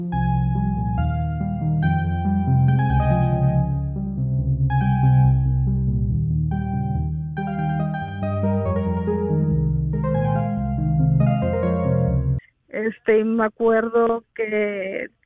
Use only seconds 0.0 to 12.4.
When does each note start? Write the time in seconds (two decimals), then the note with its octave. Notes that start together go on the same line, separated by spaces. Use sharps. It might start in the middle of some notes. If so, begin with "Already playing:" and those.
Already playing: F3
0.12 C2 G#5
0.33 C2
0.55 G3
0.76 A#2
0.97 D#2 F5
1.19 D#2
1.40 G3
1.61 D#3
1.83 F2 G5
2.04 F2
2.25 G3
2.47 C3
2.68 G#3 G5
2.79 G#5
2.90 C#2 G5
3.00 D#5
3.10 F3 G#5
3.32 C#3
3.53 C#2
3.75 C#2
3.96 G3
4.17 C3
4.39 C#2
4.60 C#2
4.70 G#5
4.81 G3 G5
5.03 C3
5.24 C2
5.45 C2
5.67 G3
5.87 A#2
6.10 D#2
6.30 D#2
6.51 G3 G5
6.73 C#3
6.95 D#2
7.15 D#2
7.37 G3 G5
7.47 F5
7.58 D#3 G5
7.69 G5
7.79 G3 D#5
7.94 G5
8.01 G2
8.08 G5
8.22 G2 D#5
8.43 G3 A#4
8.65 F2 C#5
8.76 A#4
8.86 F2
8.97 A#4
9.07 G#3 G#4
9.29 D#3
9.50 C2
9.71 C2
9.93 G#3 A#4
10.04 C5
10.14 A#2 G#5
10.24 G5
10.35 G#3 F5
10.57 C2
10.78 D#3
10.99 C3
11.20 G#3 D#5
11.26 F5
11.31 D#5
11.42 F2 C5
11.53 A#4
11.63 F3 C#5
11.85 C3
12.06 C#2